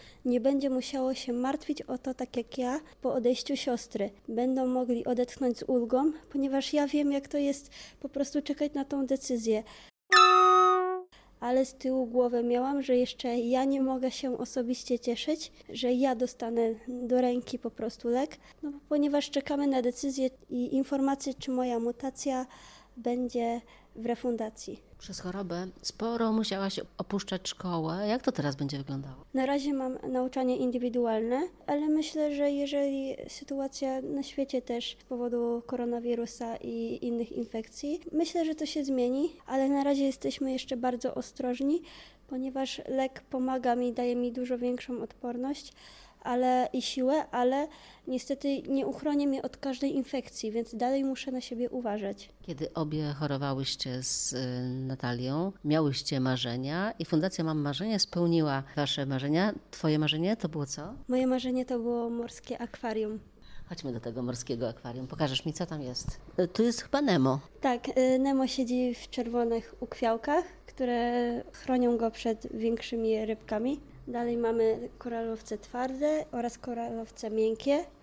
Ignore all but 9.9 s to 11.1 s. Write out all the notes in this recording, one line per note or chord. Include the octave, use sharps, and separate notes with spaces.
F#4 D#6 E6 A6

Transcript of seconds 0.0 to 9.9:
nie będzie musiało się martwić o to tak jak ja po odejściu siostry. Będą mogli odetchnąć z ulgą, ponieważ ja wiem, jak to jest po prostu czekać na tą decyzję